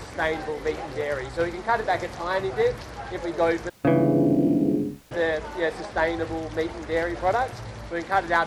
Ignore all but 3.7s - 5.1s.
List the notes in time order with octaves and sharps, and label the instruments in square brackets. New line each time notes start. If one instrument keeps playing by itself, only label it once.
[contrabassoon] G1 [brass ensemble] C#2 G#2 [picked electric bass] C#3 E3